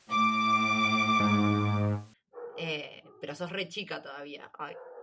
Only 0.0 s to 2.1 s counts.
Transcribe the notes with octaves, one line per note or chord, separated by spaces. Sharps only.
A2 D6
G#2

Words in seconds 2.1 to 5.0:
eh, pero sos re chica todavía.